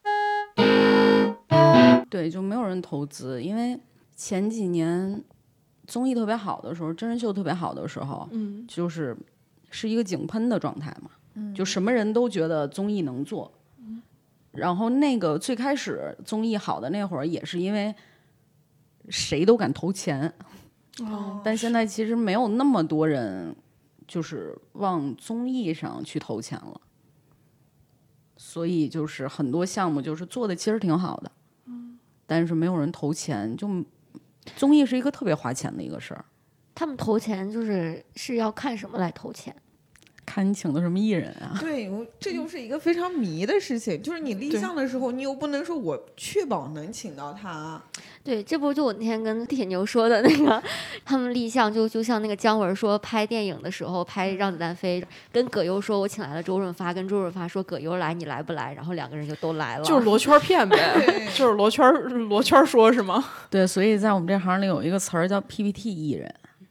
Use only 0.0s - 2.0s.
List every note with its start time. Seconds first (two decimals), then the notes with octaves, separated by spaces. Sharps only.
0.06 G#4
0.58 G#3 C4 A#4
1.51 D3 E4
1.74 B3 F#4 G4